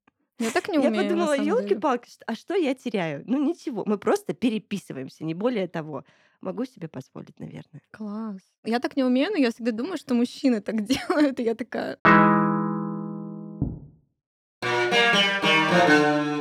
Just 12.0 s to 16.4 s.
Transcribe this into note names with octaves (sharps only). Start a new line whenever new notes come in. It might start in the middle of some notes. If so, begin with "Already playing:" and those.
E3 G#3 D#4 E5
A#2
G3 A#3
G3
D#3 G3
A2 F3
D3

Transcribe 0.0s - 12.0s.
Я так не Я умею. на подумала, елки-палки, а что я теряю? Ну ничего, мы просто переписываемся, не более того. Могу себе позволить, наверное. Класс. Я так не умею, но я всегда думаю, что мужчины так делают, и я такая,